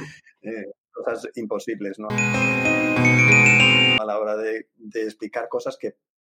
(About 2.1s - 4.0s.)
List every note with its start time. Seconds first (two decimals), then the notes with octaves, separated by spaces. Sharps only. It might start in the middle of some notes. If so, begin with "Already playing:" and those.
Already playing: B2 G#3
2.18 D#7
2.34 C4
2.42 D#7
2.65 D#4 D#7
2.96 B2
3.05 C#7
3.19 D7
3.28 G#3 D#7
3.46 E7
3.60 C4 F7